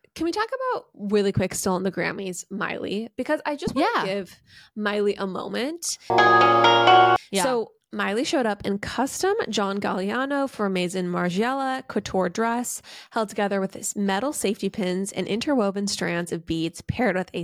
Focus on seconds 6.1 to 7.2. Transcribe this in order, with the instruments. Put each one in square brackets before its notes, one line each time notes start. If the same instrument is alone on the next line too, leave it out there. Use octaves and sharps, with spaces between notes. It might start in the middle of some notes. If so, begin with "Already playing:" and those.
Already playing: [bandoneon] A#2 A#3 [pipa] F#3
[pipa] G#4
C#4
A#4
F#4